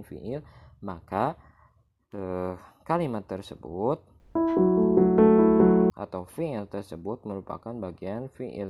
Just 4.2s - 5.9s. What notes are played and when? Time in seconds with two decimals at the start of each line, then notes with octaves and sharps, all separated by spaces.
4.35 E4
4.57 F#3
4.77 A3
4.97 F#3
5.18 A3
5.39 E4
5.60 F#3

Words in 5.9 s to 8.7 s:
atau fi'il tersebut merupakan bagian fi'il